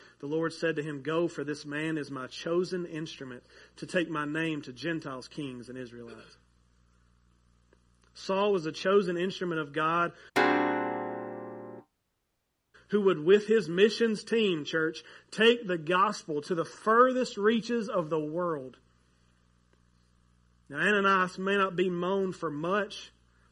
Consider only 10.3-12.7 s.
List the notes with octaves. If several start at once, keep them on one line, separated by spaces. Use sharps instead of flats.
A#2 G3 C4 D4 F#4 G#4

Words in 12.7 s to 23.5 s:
who would, with his missions team, church, take the gospel to the furthest reaches of the world. Now, Ananias may not be known for much,